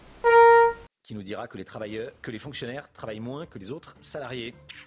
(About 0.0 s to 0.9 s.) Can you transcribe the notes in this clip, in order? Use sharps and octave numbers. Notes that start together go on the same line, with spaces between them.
A#4